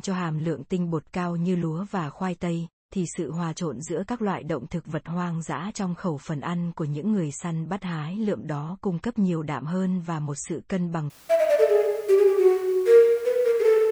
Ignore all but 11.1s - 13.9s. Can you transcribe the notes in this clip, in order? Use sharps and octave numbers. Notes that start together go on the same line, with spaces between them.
E5
D#5
D5
A4
G#4
G4
G#4
G4
F#4
A#4
B4
A#4
G#4
A4